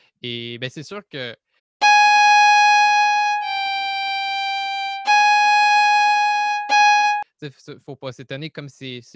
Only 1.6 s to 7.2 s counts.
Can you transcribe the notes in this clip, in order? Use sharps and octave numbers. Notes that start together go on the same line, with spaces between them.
G#5
G5
G#5
G#5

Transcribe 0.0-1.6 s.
Et ben, c'est sûr que